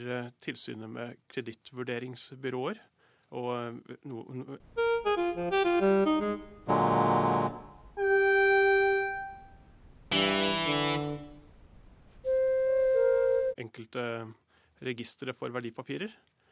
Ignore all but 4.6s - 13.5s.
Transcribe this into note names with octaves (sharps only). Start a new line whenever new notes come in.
A#4
G#4
F4
F3
G4
F4
G3
D#4
G#3
A#2 D3 F#3 G#3
G4 G5
G2 E3
D3
C5
C#5
A#4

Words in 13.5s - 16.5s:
enkelte registre for verdipapirer.